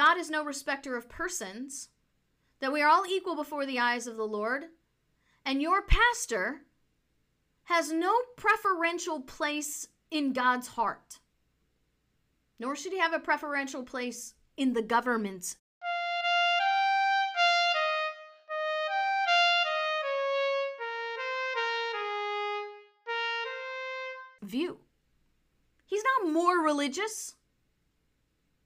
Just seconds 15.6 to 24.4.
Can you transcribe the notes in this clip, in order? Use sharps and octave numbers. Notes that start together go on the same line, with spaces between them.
F5
F5
G5
F5
D#5
D#5
G5
F5
D#5
C#5
A#4
C5
A#4
G#4
A#4
C5